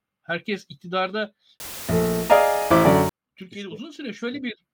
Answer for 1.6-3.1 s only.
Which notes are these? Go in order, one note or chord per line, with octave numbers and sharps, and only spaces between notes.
A#1 A3
G#4 D5 D#5 F5 G#5 A#5
A1 E4 C5 D6
F#2 D3 D5